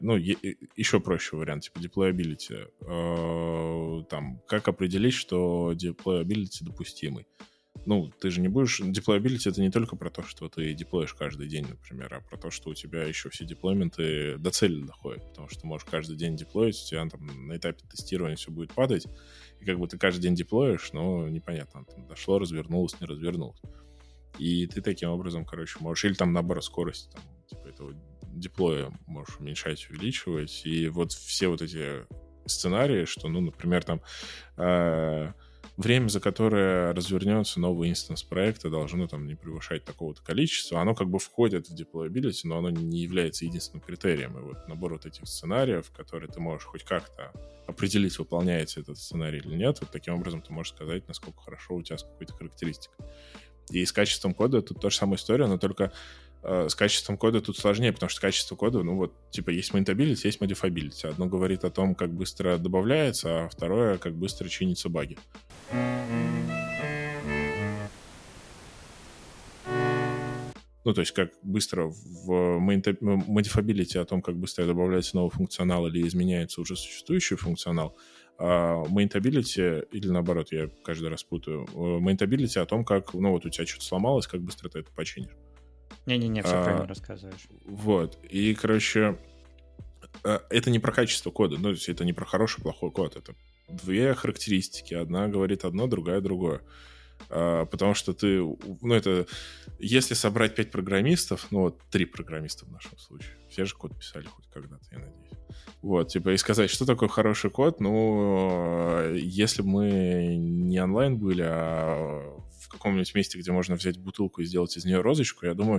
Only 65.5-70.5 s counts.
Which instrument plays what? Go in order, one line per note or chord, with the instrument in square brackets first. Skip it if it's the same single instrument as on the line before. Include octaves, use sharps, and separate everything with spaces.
[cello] B2 C#4
A#2 E3
E5
D3
D2 A4
G#2
[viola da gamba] B2 D3 F#4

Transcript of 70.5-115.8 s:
Ну, то есть как быстро в модифабилити о том, как быстро добавляется новый функционал или изменяется уже существующий функционал, а maintainability, или наоборот, я каждый раз путаю, maintainability о том, как, ну, вот у тебя что-то сломалось, как быстро ты это починишь. Не-не-не, все а, правильно рассказываешь. Вот. И, короче, э, это не про качество кода, ну, то есть это не про хороший, плохой код, это две характеристики. Одна говорит одно, другая другое. А, потому что ты, ну это, если собрать пять программистов, ну вот три программиста в нашем случае, все же код писали хоть когда-то, я надеюсь. Вот, типа, и сказать, что такое хороший код, ну, если бы мы не онлайн были, а в каком-нибудь месте, где можно взять бутылку и сделать из нее розочку, я думаю,